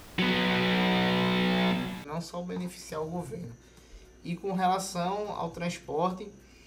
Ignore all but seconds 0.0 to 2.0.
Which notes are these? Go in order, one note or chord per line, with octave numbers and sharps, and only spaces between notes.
F#3 B3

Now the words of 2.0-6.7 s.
Não só beneficiar o governo. E com relação ao transporte,